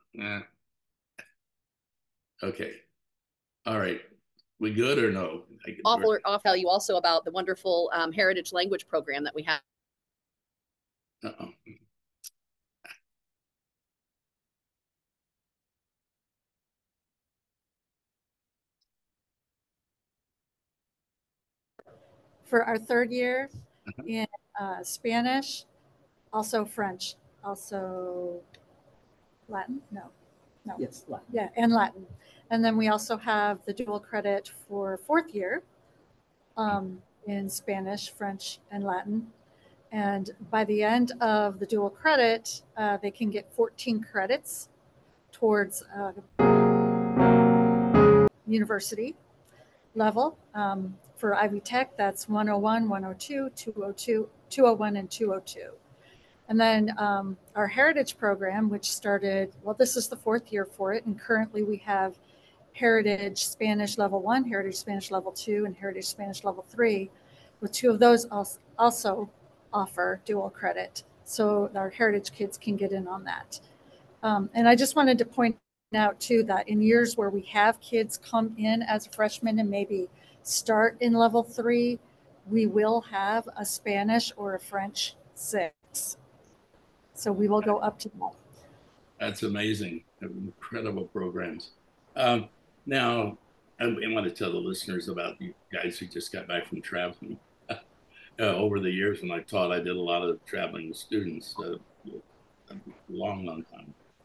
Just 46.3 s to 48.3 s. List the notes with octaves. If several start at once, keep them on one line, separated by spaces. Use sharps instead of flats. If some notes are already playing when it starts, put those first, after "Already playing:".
C3 F#3 A#3 G#4
C3 F#3 A#3
F2 C#3 G#3 G#4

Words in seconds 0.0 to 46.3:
Yeah. Okay. All right. We good or no? I'll, I'll tell you also about the wonderful um, heritage language program that we have. Uh-oh. For our third year uh-huh. in uh, Spanish, also French, also Latin. No, no. Yes, Latin. Yeah, and Latin. And then we also have the dual credit for fourth year um, in Spanish, French, and Latin. And by the end of the dual credit, uh, they can get 14 credits towards uh,